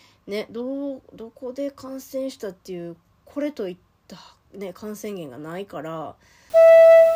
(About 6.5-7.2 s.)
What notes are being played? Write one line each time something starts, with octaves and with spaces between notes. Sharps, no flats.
E5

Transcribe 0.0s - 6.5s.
ね、どどこで感染したっていうこれといった、ね、感染源がないから